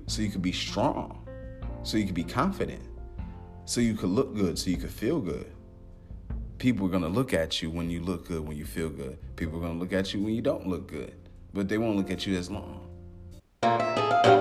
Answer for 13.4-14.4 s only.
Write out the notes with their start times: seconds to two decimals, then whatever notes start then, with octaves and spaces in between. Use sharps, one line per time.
13.63 A#2 A3 A#3
13.80 E5
13.97 G#4 A4
14.11 F5
14.24 G2 F#3 G3 B4 F5 G5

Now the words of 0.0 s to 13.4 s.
so you could be strong, so you could be confident, so you could look good, so you could feel good. People are gonna look at you when you look good, when you feel good. People are gonna look at you when you don't look good, but they won't look at you as long.